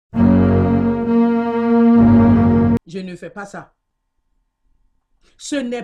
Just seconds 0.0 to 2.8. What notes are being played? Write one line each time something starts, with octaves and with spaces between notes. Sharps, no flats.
F#1 F#2 C#3 A#3
A#3
G#1 F#2 C#3